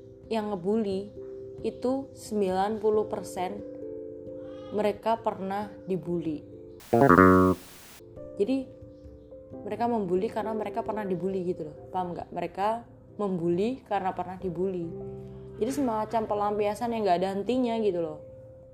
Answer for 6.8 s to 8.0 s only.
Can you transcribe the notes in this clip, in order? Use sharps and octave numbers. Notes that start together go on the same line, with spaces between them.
A#2
C#3
F2
F#2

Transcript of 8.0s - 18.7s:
Jadi mereka membuli karena mereka pernah dibully gitu loh. Paham nggak? Mereka membuli karena pernah dibully. Jadi semacam pelampiasan yang nggak ada hentinya gitu loh.